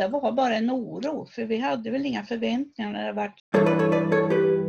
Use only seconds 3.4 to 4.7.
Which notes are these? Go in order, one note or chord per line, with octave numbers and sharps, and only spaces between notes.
G2 E3 A4 C#5
B4 D5
A4 C#5
B4 D5
A4 C#5
G4 B4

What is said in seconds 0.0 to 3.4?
det var bara en oro för vi hade väl inga förväntningar när det vart